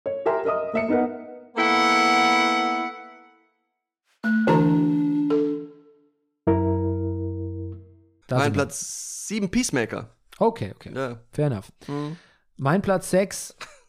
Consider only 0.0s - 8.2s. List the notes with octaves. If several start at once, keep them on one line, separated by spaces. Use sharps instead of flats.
C#5
G4 A#4 E5 G#5 A#5 C6
A#4 D#5 E5 D#6
A#3 E5 C#7
B3 D#4 A#4 B4 F#5
A#3 B3 E4 A4 F#5
A3 F#6
D3 E3 D4 E4 F#4 C5 A5
A4
F#2 E4 A#4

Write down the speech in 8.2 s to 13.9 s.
Da Mein. Platz 7 Peacemaker. Okay, okay. Ja. Fair enough. Mhm. Mein Platz 6,